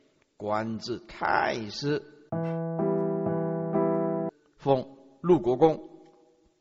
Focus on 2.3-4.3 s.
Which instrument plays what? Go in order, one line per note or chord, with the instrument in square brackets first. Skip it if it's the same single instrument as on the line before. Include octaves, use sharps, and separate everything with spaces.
[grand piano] E3
G3 B3 E4 G4
E3
G3 B3 E4 G4